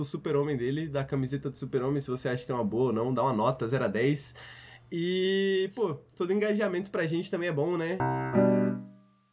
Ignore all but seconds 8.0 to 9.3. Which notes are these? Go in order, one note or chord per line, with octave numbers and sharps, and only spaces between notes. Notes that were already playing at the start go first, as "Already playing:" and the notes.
Already playing: C2
B2 G3 D4